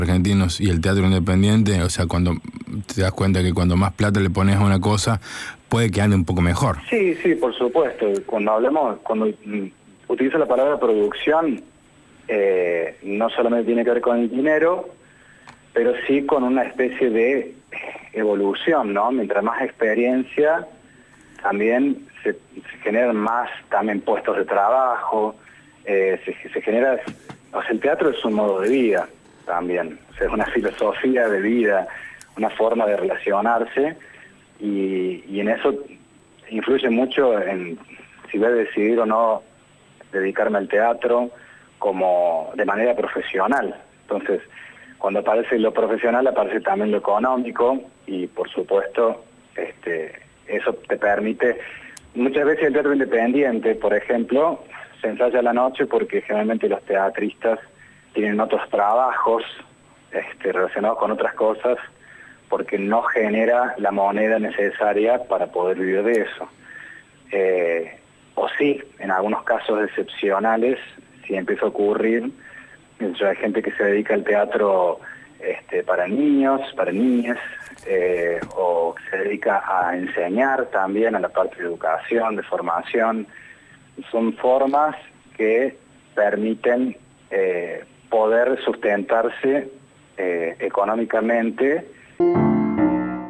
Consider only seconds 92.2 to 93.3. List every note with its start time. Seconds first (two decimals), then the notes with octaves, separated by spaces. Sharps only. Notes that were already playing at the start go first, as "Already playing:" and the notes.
Already playing: F3 F4
92.34 F2 D3 A3
92.78 B1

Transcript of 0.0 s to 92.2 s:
argentinos y el teatro independiente, o sea, cuando te das cuenta que cuando más plata le pones a una cosa, puede que ande un poco mejor. Sí, sí, por supuesto. Cuando hablamos, cuando utilizo la palabra producción, eh, no solamente tiene que ver con el dinero, pero sí con una especie de evolución, ¿no? Mientras más experiencia, también se, se generan más también puestos de trabajo, eh, se, genera, o sea, el teatro es un modo de vida también, o sea, es una filosofía de vida, una forma de relacionarse y, y en eso influye mucho en si voy a decidir o no dedicarme al teatro como de manera profesional. Entonces, cuando aparece lo profesional aparece también lo económico y por supuesto este, eso te permite, muchas veces el teatro independiente, por ejemplo, se ensaya a la noche porque generalmente los teatristas tienen otros trabajos este, relacionados con otras cosas porque no genera la moneda necesaria para poder vivir de eso. Eh, o sí, en algunos casos excepcionales, si empieza a ocurrir, hay gente que se dedica al teatro este, para niños, para niñas, eh, o se dedica a enseñar también a la parte de educación, de formación. Son formas que permiten eh, poder sustentarse eh, económicamente